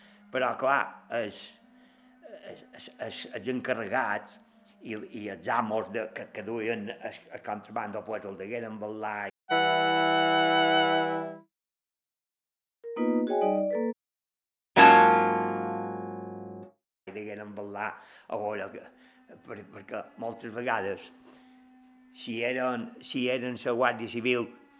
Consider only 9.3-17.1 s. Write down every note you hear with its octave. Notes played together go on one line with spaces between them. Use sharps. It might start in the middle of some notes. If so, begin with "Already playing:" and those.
E3 G3 E4 F#5
A#4
A#3 B3 D#4 F4 B4 D#5
F#4 G#4 C#5 D#5 G5 G#5
G3 D#4 D5 D#5
D5
A#3 A4 B4
G#2 F#3 A#3 C#4 F4 A5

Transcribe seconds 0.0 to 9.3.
Però, clar, els, els, els, els encarregats i, i els amos de, que, que duien el, el contrabando pues el degueren ballar